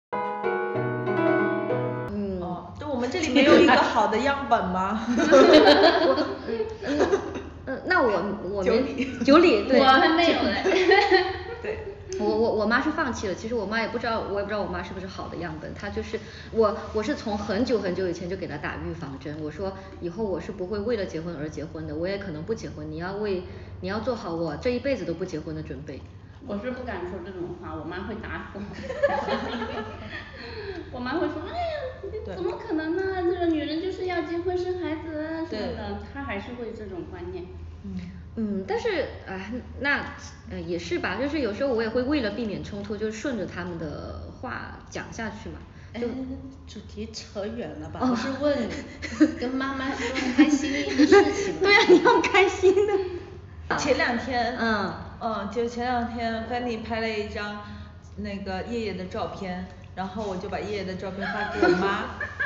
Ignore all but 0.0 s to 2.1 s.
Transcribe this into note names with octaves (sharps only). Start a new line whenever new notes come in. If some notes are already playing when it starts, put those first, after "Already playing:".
G#3 G#4 B4
G#3 F#4 A#4
B2 D#4 F#4
G#3 F#4
E4
D#4 F#4
G#3
B2 B3 D#4